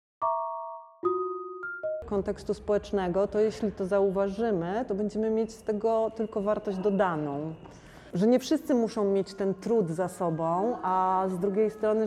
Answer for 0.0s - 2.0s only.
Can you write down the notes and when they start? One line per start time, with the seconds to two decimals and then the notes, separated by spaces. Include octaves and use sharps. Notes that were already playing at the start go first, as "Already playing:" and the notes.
0.22 E5 A#5 C#6 D6
1.03 F4 F#4 D#6
1.63 F6
1.83 D#5